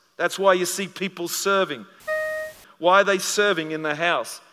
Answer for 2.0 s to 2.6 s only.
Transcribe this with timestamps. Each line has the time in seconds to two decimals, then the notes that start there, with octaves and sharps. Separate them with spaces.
2.08 D#5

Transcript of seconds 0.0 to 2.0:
That's why you see people serving.